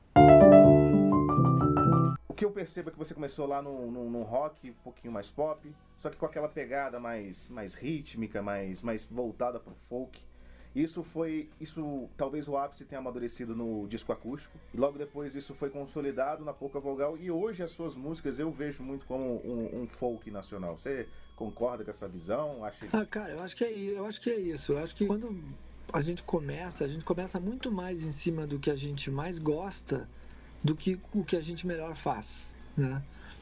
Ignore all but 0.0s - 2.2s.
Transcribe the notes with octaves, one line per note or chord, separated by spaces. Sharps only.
D2 F5
E5
D3 G3 D5
E5
D2
D3 G3
D2 C6
D6
C3 E3
D6
D2 E6
E6
C3 E3
D6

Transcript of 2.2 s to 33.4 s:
O que eu percebo é que você começou lá no, rock, um pouquinho mais pop, só que com aquela pegada mais, mais rítmica, mais, mais voltada pro folk. Isso foi. Isso talvez o ápice tenha amadurecido no disco acústico. E logo depois isso foi consolidado na Pouca Vogal. E hoje as suas músicas eu vejo muito como um, um folk nacional. Você concorda com essa visão? Acha... Ah, cara, eu acho que é, eu acho que é isso. Eu acho que quando a gente começa, a gente começa muito mais em cima do que a gente mais gosta do que o que a gente melhor faz, né?